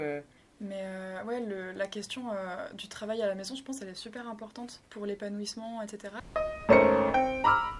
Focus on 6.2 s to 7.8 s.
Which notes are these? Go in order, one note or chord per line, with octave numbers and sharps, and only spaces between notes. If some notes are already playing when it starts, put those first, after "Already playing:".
D#5
G#1 A3 C#4 A#4 C5 C#7
C4 G5
A#5 B5 D6 E6 F6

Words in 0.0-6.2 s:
Euh. Mais euh, ouais, la question euh, du travail à la maison, je pense qu'elle est super importante pour l'épanouissement, etc.